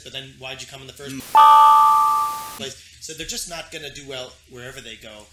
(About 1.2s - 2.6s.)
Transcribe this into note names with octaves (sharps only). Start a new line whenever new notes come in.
A5 D6 D#6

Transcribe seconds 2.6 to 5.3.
place? So they're just not going to do well wherever they go.